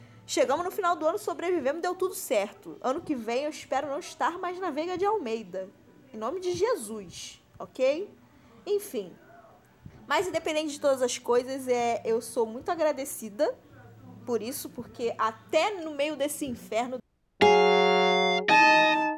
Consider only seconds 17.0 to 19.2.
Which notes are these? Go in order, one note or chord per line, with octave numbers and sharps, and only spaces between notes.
F#3 G#4 F5
D#4 D#5 A5